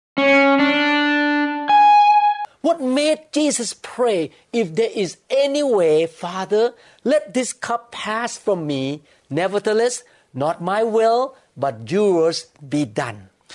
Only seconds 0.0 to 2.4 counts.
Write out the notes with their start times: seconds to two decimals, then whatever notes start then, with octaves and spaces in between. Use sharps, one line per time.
0.18 C#4
0.59 D4
1.69 G#5